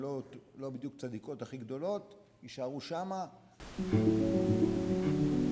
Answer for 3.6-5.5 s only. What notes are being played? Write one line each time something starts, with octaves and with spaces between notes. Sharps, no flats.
F#3
A2
E4
C#4
F#3
A2
E4
C#4
F#3
D3
D3
B3